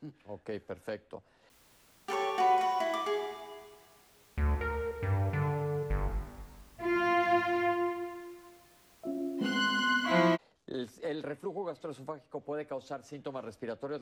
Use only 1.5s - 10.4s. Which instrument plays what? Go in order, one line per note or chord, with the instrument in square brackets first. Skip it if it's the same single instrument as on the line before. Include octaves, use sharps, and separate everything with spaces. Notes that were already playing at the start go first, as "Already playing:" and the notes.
[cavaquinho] G4 A4 B4 C#5
F#4 B4
F#4 B4
E4
D6
G#4
[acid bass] D2
A#4
G2
D3
G1
[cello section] F4
[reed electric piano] C#4 F4 E5
[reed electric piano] G#3 B3 C4 [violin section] C6 F#6
[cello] F3 E4 [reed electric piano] F5 C#6